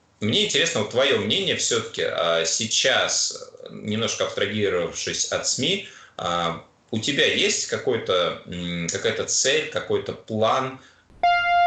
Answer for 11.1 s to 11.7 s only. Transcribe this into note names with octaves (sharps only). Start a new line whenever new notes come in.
F5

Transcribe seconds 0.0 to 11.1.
мне интересно вот твое мнение все-таки а, сейчас, немножко абстрагировавшись от СМИ, а, у тебя есть какой-то, какая-то цель, какой-то план,